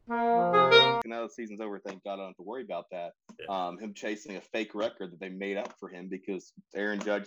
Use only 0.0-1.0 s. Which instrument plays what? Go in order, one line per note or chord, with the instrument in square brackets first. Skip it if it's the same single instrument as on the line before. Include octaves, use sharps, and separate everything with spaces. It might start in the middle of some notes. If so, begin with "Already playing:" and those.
[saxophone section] A#3
F3
C3 G#4
A#3 A#4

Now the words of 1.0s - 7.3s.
Now the season's over. Thank God I don't have to worry about that. Yeah. Um, him chasing a fake record that they made up for him because Aaron Judge